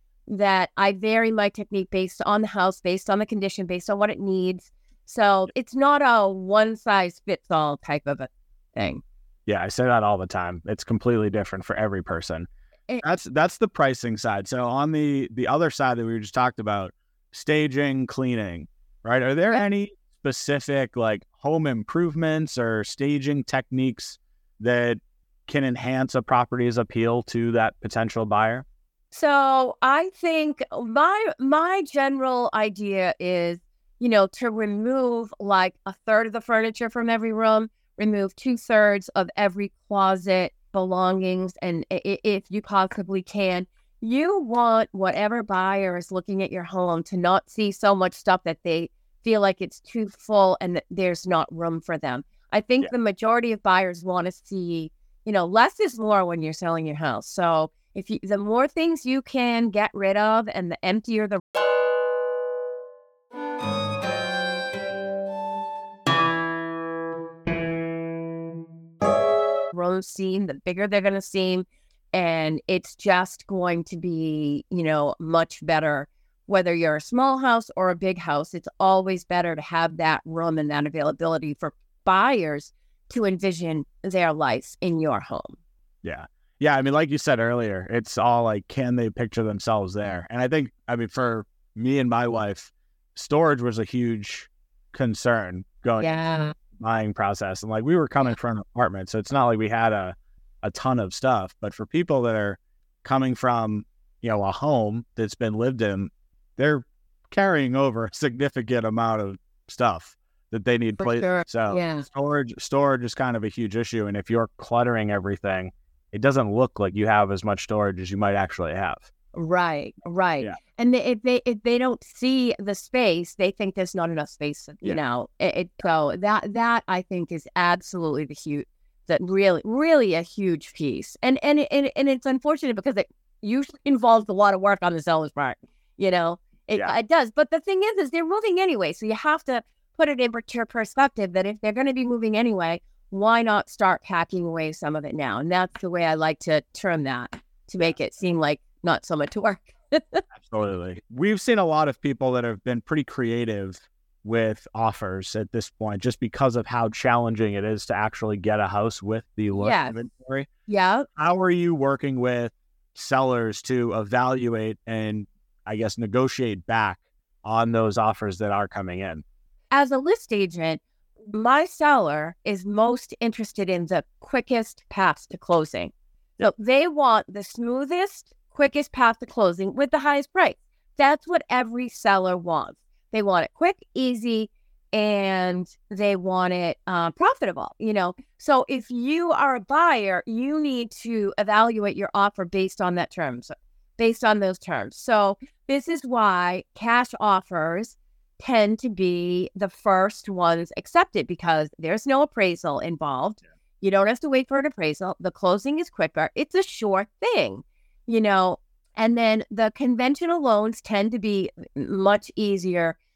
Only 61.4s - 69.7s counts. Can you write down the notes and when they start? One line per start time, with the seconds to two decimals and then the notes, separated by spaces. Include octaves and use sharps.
61.55 B4 D5 D#5 G#5 C6 F#6
63.32 B3 D4
63.61 D#2 G#2 C#5 D#6
64.02 F#3 F4 C5 D#5 G5
64.73 G3
65.28 A5
66.06 E3
67.47 E3
69.02 G#4 C#5 D5 E5